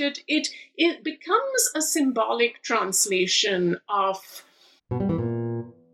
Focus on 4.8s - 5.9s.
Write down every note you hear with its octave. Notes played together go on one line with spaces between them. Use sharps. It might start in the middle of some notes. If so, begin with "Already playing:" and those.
B2
G3
E3
A#2